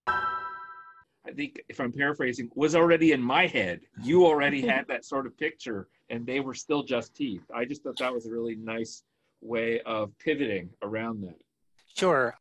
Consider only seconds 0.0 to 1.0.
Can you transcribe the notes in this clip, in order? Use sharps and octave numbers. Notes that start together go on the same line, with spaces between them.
B5 E6 G6